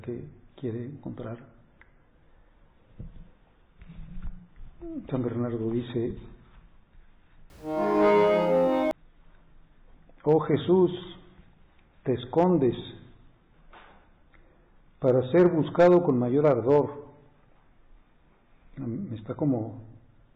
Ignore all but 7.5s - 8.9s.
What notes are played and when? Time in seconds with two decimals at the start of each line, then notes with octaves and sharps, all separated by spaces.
7.59 D#3
7.76 G#3 F4
7.88 F4
7.94 D#4
8.00 G#4
8.12 F3 G#4
8.30 F3
8.48 C4
8.66 D#4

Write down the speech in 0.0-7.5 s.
que quiere encontrar. San Bernardo dice,